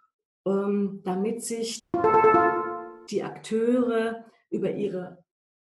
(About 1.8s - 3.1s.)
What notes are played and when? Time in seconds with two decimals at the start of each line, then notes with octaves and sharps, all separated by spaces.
1.94 F4
2.04 A4
2.14 A4
2.24 A4
2.34 F4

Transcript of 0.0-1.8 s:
ähm, damit sich